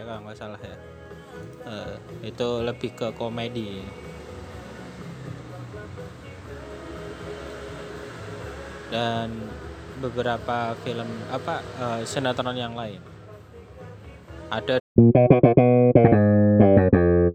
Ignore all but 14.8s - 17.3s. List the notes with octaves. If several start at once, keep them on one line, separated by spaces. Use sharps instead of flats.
A#2
B2
B2
A#2
B2
A#2
A2
G#2
G2
F#2
F2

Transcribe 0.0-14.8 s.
ya kalau nggak salah ya. Uh, itu lebih ke komedi. Dan beberapa film apa uh, sinetron yang lain. Ada